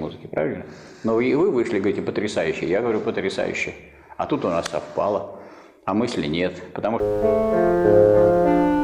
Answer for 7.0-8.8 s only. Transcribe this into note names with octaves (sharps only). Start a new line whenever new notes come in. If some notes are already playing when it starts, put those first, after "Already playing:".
Already playing: G#2
A3
F3
G#2
F3
D4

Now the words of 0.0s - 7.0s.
музыки, правильно? Но и вы вышли, говорите, потрясающе, я говорю, потрясающе. А тут у нас совпало, а мысли нет. Потому